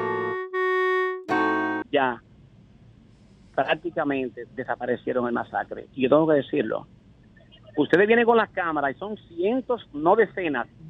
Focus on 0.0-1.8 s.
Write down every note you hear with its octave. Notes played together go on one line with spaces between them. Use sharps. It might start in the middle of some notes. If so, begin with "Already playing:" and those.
Already playing: A2 F3 A#3 F4 F#4 A4
F#4
A2 A3 C4 D#4 F#4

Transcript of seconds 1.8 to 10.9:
ya prácticamente desaparecieron el masacre. Y yo tengo que decirlo. Ustedes vienen con las cámaras y son cientos, no decenas,